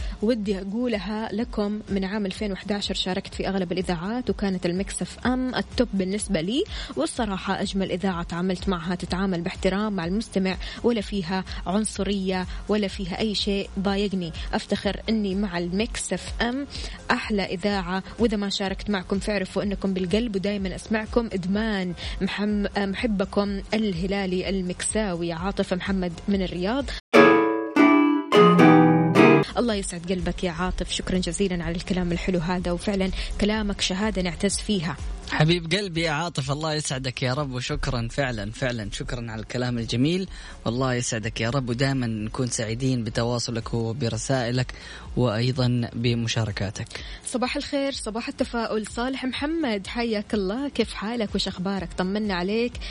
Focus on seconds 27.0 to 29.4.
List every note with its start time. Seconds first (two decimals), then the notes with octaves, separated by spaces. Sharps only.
27.14 E4 G#4 A4 C#5 D5 F5
27.76 D4 E4 G4
28.32 F3 G#4 D5 C6
28.59 B1 E3 B3 D#4 G4
29.15 D3 G3 A#3 C4 E4 G#4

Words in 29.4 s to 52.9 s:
الله يسعد قلبك يا عاطف. شكرا جزيلا على الكلام الحلو هذا وفعلا كلامك شهادة نعتز فيها. حبيب قلبي يا عاطف الله يسعدك يا رب وشكرا فعلا فعلا شكرا على الكلام الجميل. والله يسعدك يا رب ودائما نكون سعيدين بتواصلك وبرسائلك وأيضا بمشاركاتك. صباح الخير صباح التفاؤل. صالح محمد حياك الله. كيف حالك؟ وش أخبارك؟ طمنا عليك.